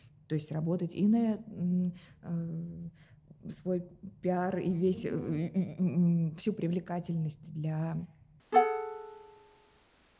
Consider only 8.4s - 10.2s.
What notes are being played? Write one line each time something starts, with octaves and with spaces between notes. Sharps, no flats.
G#4 A4 F#5